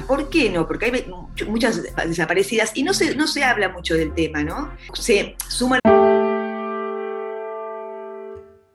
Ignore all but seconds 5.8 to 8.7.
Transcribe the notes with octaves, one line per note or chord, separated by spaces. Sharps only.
A3 G4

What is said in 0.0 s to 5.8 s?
¿Por qué no? Porque hay muchas desaparecidas y no se, no se habla mucho del tema, ¿no? Se suman